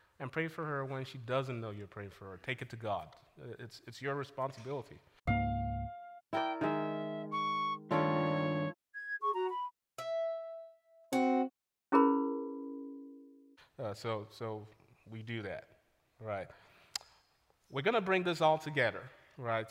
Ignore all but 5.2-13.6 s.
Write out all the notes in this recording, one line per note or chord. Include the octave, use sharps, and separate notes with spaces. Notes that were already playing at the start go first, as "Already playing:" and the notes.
C#2 G#2 A#3 F5
E4 A#4 D5 G5
D#3 G#3 E5
C#6
G2 D#3 D4 F4 A4 C#5 D5
G#6
G#4 C#6
F#4 A#5
B5
E5
C4 F#4
C#4 E4 G#4 A#4 B4 B5